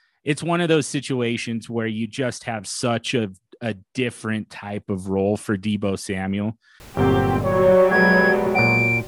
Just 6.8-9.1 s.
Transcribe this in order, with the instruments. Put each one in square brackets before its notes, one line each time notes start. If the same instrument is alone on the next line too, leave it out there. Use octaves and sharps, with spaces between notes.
[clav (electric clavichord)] G1 A#2 [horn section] F#3 [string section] C4 G4
[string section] F#3 G3 [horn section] C#5
[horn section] B2 F3 G#3 [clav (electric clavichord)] F#4 B4 [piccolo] G#6
[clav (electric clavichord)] A#2 F#5 [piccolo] D7